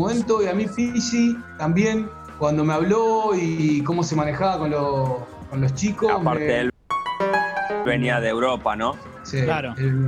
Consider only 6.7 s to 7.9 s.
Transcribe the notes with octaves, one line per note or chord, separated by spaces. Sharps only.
C#6
B5
G3
G#5
G5
G#3